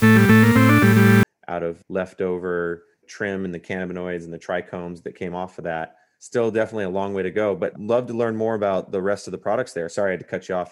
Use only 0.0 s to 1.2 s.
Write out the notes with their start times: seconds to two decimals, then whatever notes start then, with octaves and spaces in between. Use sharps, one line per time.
0.02 A2 A3
0.16 G3
0.29 A2 A3
0.43 A#3
0.55 A2 C4
0.69 D4
0.82 A2 G3
0.96 G3